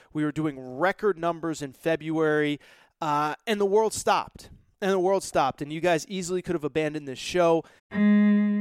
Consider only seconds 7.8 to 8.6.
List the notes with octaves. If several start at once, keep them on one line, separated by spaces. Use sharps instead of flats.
G#3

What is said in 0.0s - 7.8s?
We were doing record numbers in february uh, and the world stopped and the world stopped and you guys easily could have abandoned this show